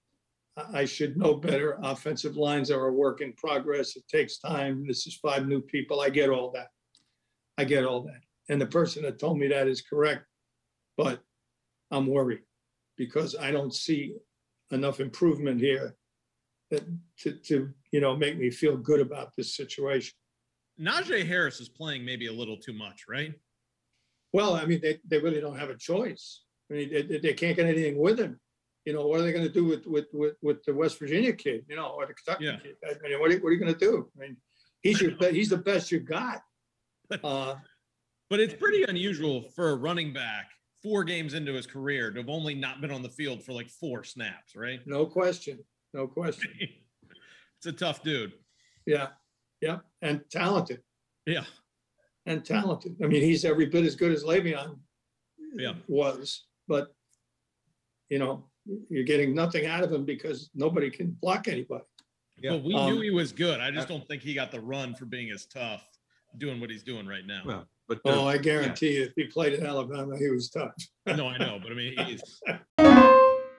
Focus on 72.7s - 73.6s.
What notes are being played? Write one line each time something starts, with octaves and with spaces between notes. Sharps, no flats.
D#4
C#4
B3
C5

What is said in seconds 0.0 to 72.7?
I should know better. Offensive lines are a work in progress. It takes time. This is five new people. I get all that. I get all that. And the person that told me that is correct. But I'm worried because I don't see enough improvement here that to, to you know make me feel good about this situation. Najee Harris is playing maybe a little too much, right? Well, I mean, they, they really don't have a choice. I mean, they, they can't get anything with him. You know, what are they going to do with, with, with, with the West Virginia kid, you know, or the Kentucky Yeah. kid? I mean, what are, you- what are you going to do? I mean, he's your, he's the best you got. Uh, But it's pretty unusual for a running back four games into his career to have only not been on the field for like four snaps, right? no question, no question. it's a tough dude. Yeah, yeah, and talented, Yeah. and talented. I mean, he's every bit as good as Le'Veon Yeah. was, but you know, you're getting nothing out of him because nobody can block anybody. Yeah. But we Um, knew he was good. I just don't think he got the run for being as tough doing what he's doing right now. Well, but Oh, I guarantee you, if he played in Alabama, he was tough. no, I know, but I mean, he's